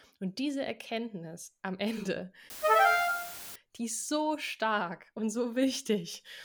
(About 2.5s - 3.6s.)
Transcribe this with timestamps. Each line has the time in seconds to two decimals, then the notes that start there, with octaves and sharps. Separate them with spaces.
2.64 D#5
2.69 A4
2.74 E5
2.79 G5
2.84 F5